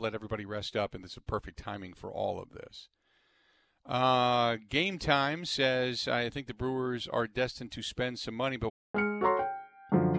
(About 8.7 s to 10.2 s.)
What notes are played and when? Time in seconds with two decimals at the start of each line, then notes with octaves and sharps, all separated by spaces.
8.94 G#3 F6 C#7
9.21 F#4 A4 C#5 A#5 C6
9.39 G5
9.92 F#2 D3 F3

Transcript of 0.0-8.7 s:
Let everybody rest up, and this is perfect timing for all of this. Uh, game time says, I think the Brewers are destined to spend some money, but